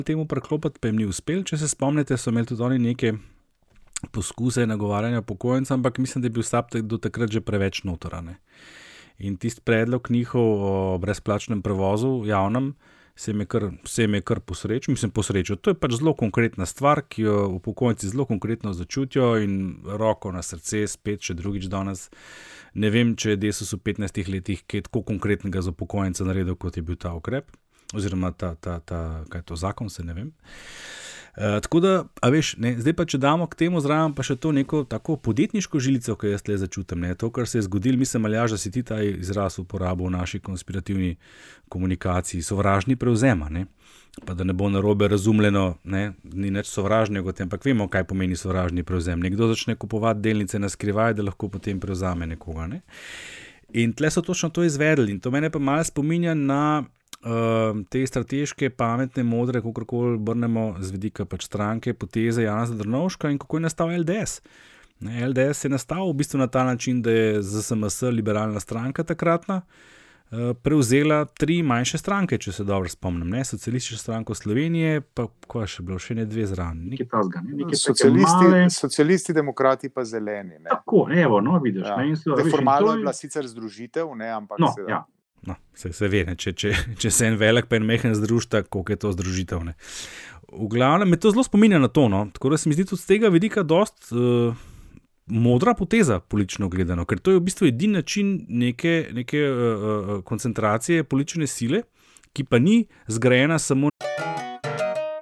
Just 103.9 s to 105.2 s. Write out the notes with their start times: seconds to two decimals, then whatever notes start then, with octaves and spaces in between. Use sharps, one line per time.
104.01 F#4 G4 D5
104.18 D#3 E3 G#4
104.37 B3 F#4
104.64 B2 D3 G3 A#3
104.79 F#3 A#3 D#5
104.95 D#4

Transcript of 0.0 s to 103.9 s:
temu preklopiti, pa jim ni uspel. Če se spomnite, so imeli tudi oni neke poskuse nagovarjanja upokojencev, ampak mislim, da je bil SAP do takrat že preveč notorane. In tisti predlog njihov o brezplačnem prevozu javnem se jim je kar, se jim je kar posrečil, mislim, posrečil. To je pač zelo konkretna stvar, ki jo upokojenci zelo konkretno začutijo in roko na srce, spet še drugič danes. Ne vem, če je Desus v 15 letih kaj tako konkretnega za upokojence naredil, kot je bil ta ukrep, oziroma ta, ta, ta kaj je to zakon, se ne vem. Uh, tako da, a veš, ne, zdaj pa če damo k temu zraven pa še to neko tako podjetniško žilico, ki jaz le začutim. Ne, to, kar se je zgodilo, mislim, ali že si ti ta izraz uporabil v naši konspirativni komunikaciji, sovražni prevzem. a Ne? Pa da ne bo narobe razumljeno, ne, ni nič sovražnega, je, ampak vemo, kaj pomeni sovražni prevzem. Nekdo začne kupovati delnice na skrivaj, da lahko potem prevzame nekoga. Ne? In tle so točno to izvedli, in to mene pa malo spominja na uh, te strateške, pametne, modre, kako koli obrnemo z vidika pač stranke, poteze Jana Zdrnovška in kako je nastal LDS. Ne, LDS je nastal v bistvu na ta način, da je ZSMS, liberalna stranka takratna, uh, prevzela tri manjše stranke, če se dobro spomnim. Ne, Socialistično stranko Slovenije, pa ko je še bilo, še ne dve zraven. Nekaj tasga, ne? Nekaj Socialisti, male- socialisti, demokrati pa zeleni. Ne. Tako, evo, no, vidiš. Ja. Ne, so, veš, formalno je bila sicer združitev, ne, ampak No, seveda- ja. No, se, se ve, ne, če, če, če se en velik, pa en mehen združita, koliko je to združitev. Ne. V glavnem me to zelo spominja na to. No. Tako da se mi zdi tudi z tega vidika dost uh, modra poteza, politično gledano, ker to je v bistvu edini način neke, neke uh, koncentracije politične sile, ki pa ni zgrajena samo